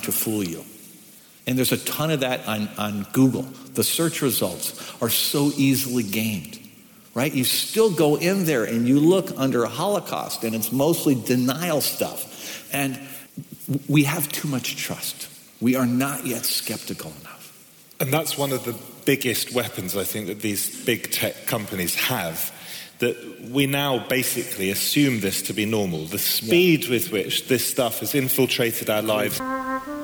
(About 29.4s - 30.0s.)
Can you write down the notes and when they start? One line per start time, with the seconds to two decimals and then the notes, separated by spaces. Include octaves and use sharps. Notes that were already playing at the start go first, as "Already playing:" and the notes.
Already playing: C4
29.86 D4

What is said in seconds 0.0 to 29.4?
to fool you. And there's a ton of that on, on Google. The search results are so easily gamed, right? You still go in there and you look under Holocaust, and it's mostly denial stuff. And we have too much trust. We are not yet skeptical enough. And that's one of the biggest weapons I think that these big tech companies have. That we now basically assume this to be normal. The speed yeah. with which this stuff has infiltrated our lives